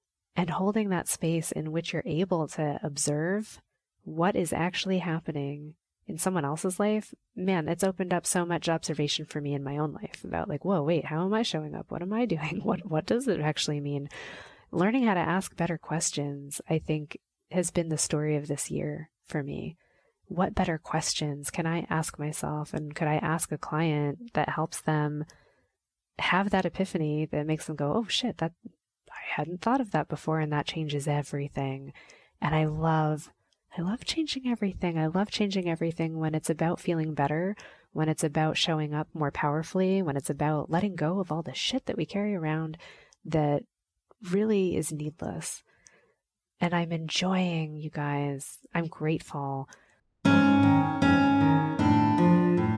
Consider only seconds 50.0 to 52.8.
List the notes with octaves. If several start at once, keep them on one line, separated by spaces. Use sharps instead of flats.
G#2 C#4
D#3
G#2 C#4
D#3
A2 D4
F3
A2